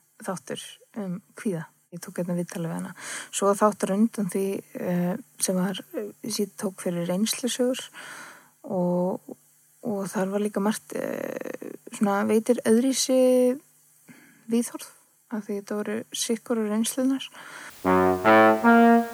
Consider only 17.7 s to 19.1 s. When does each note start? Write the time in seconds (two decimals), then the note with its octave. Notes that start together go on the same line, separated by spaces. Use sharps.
17.85 F#2
18.25 A2
18.64 A#3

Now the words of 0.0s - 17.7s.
þáttur um kvíða. Ég tók hérna viðtalið við hana. Svo þáttur undan því uh, sem var, ég tók fyrir reynslisögur og, og þar var líka margt eh, svona veitir öðrísi viðhorð af því þetta voru sikkur og reynslunar